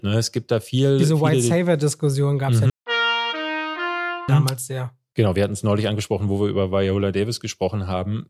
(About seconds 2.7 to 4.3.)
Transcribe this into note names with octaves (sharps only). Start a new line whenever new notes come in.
A#3 A#4
D#4
F4